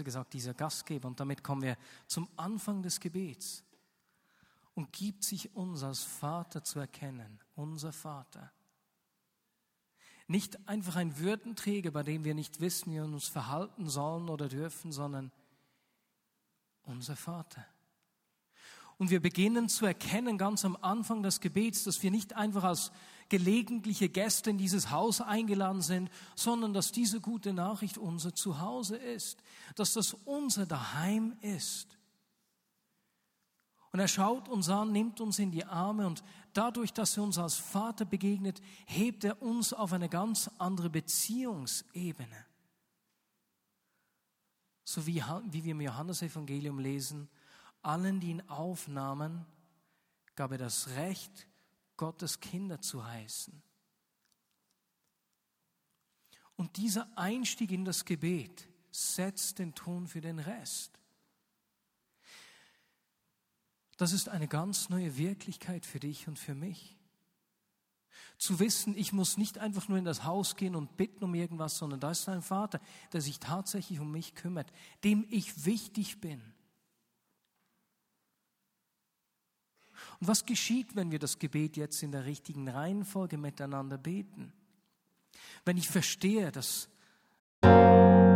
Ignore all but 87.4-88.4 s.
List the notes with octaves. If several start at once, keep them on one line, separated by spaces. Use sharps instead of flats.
F#2 A#3 C4 C#4